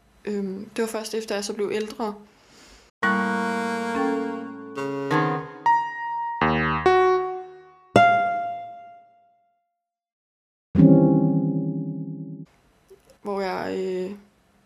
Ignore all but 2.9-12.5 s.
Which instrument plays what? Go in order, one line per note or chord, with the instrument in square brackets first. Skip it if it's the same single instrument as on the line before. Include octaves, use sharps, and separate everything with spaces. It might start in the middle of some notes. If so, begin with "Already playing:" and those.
[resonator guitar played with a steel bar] A2 [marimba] G3 [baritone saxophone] A#3 [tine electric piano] C#6 F#6
[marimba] C#4 A4 G5
[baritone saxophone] C#3
[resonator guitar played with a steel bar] D#3 B3 C4 [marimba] A#4 A5 G#6
[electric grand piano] A#5
D#2
F#4
[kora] F5
[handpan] D#3 E3 G3 C4 C#4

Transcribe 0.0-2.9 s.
Øhm, det var først efter, jeg så blev ældre,